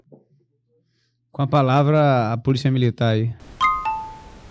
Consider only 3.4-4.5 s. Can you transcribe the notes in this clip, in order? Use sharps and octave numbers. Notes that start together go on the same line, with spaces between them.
C6 D#6 C7
A5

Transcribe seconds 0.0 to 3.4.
Com a palavra a polícia militar aí.